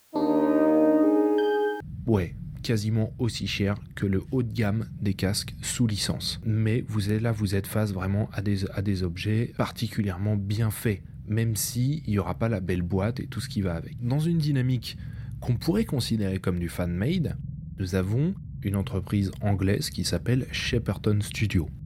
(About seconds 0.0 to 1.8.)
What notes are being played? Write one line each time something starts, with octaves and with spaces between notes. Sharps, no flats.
D#2 D4 D#4
G#4
G6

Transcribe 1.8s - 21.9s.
ouais, quasiment aussi cher que le haut de gamme des casques sous licence. Mais là, vous êtes face vraiment à des, à des objets particulièrement bien faits, même s'il n'y aura pas la belle boîte et tout ce qui va avec. Dans une dynamique qu'on pourrait considérer comme du fan-made, nous avons une entreprise anglaise qui s'appelle Shepperton Studio.